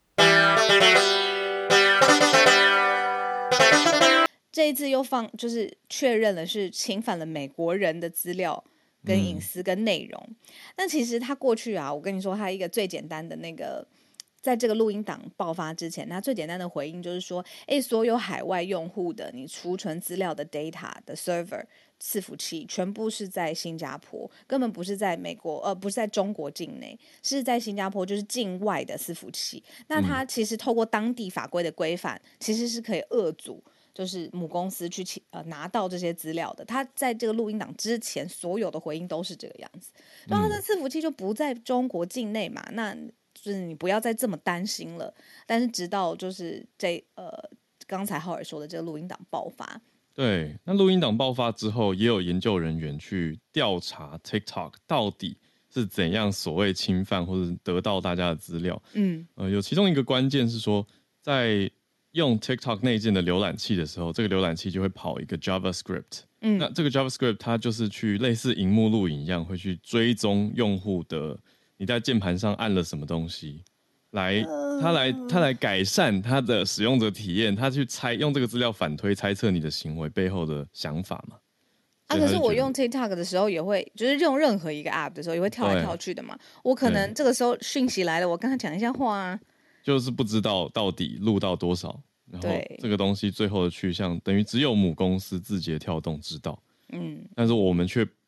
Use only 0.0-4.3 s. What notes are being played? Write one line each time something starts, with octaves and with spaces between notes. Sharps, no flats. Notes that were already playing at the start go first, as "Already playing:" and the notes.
E3 G3
A3
G3
F#3 A3
G3 B3
G3 B3
C4
B3 D4
B3 D4
A3 C4
G3 B3
B3
A3 C4
B3 D4
E4
D4
C4 E4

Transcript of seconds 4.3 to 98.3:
这一次又放，就是确认了是侵犯了美国人的资料、跟隐私、跟内容。那其实他过去啊，我跟你说，他一个最简单的那个。在这个录音档爆发之前，他最简单的回应就是说：“诶，所有海外用户的你储存资料的 data 的 server 伺服器，全部是在新加坡，根本不是在美国，呃，不是在中国境内，是在新加坡，就是境外的伺服器。那它其实透过当地法规的规范，其实是可以遏阻。”就是母公司去请呃拿到这些资料的，他在这个录音档之前所有的回应都是这个样子，那他的伺服器就不在中国境内嘛，那就是你不要再这么担心了。但是直到就是这呃刚才浩尔说的这个录音档爆发，对，那录音档爆发之后，也有研究人员去调查 TikTok 到底 是怎样所谓侵犯或者得到大家的资料。嗯呃，有其中一个关键是说，在 用 TikTok 内建的浏览器的时候，这个浏览器就会跑一个 JavaScript。嗯那这个 JavaScript 它就是去类似荧幕录影一样，会去追踪用户的 你在键盘上按了什么东西，来它来他来改善他的使用者体验，他去猜用这个资料反推猜测你的行为背后的想法嘛。啊，可是我用 TikTok 的时候也会，就是用任何一个 App 的时候也会跳来跳去的嘛。我可能这个时候讯息来了，我跟他讲一下话啊。就是不知道到底录到多少，然后对这个东西最后的去向，等于只有母公司字节跳动知道，嗯但是我们却